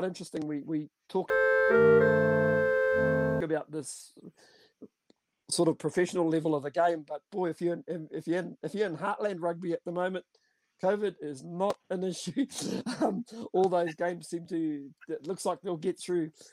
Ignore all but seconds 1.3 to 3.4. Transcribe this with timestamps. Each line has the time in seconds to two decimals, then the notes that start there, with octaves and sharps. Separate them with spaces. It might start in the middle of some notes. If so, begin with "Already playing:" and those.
Already playing: A4 C5
1.70 G2 D#3 A3 G4 A#4
2.00 A4 C5
2.92 F2 D#3 A3